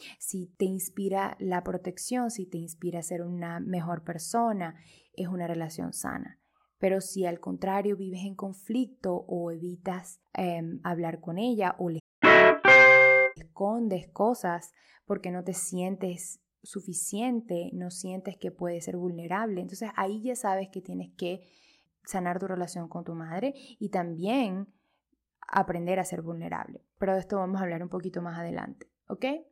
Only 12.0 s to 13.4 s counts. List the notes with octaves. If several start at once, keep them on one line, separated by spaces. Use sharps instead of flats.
D4 E4 F#4 A4 D#5 E5
G4 C5